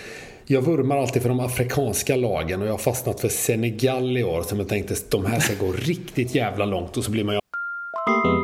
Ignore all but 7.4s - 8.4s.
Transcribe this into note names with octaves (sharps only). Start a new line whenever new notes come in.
F6
E5 C6 E6
A3 A#3 G4 B5 D#6 C7
F2 G#3 B3 G4